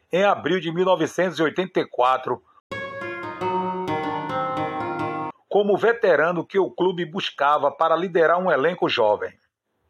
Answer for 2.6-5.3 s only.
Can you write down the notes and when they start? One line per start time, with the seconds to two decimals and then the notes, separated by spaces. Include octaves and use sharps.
2.71 C#5
3.01 F4
3.23 D#4
3.41 F#3
3.88 D#3
4.03 D4
4.29 C4
4.57 D#3
4.80 F4
4.99 D#3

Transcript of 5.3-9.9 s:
como veterano que o clube buscava para liderar um elenco jovem